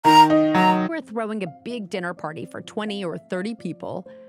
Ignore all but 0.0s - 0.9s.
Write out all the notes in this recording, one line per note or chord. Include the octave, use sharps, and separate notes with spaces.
D#3 A#5
D#4
F#3 A#5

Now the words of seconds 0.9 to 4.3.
were throwing a big dinner party for 20 or 30 people,